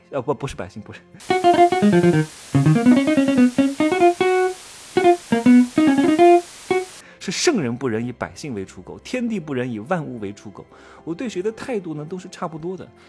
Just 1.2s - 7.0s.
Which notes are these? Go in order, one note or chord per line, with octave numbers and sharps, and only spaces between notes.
F#4
F4
D#4
F4
F#4
G#3
F3
F3
D#3
C#3
D#3
A#3
B3
D#4
C#4
D#4
C#4
C#4
B3
C#4
D#4
F#4
F4
F#4
F#4
F4
A#3
B3
D#4
C#4
C#4
F4
D#4
F4
F#4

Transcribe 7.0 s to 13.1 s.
是圣人不仁，以百姓为刍狗；天地不仁，以万物为刍狗。我对谁的态度呢，都是差不多的。